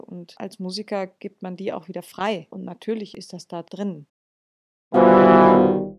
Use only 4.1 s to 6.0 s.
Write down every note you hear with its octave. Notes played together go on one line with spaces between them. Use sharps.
G1 B2 D#3 E3 G3 F4 C5 F5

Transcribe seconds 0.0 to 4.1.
Und als Musiker gibt man die auch wieder frei. Und natürlich ist das da drin.